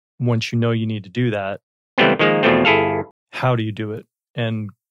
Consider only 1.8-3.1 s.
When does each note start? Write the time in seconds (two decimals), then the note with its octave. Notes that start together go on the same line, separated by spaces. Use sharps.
1.98 C#2 E3 G3 A3 B3 C4
2.19 D#3 F3 G#3 A#3
2.43 E2 B2 F3 A3 C4
2.65 G1 E4 G#4 A4 F5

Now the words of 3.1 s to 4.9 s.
how do you do it and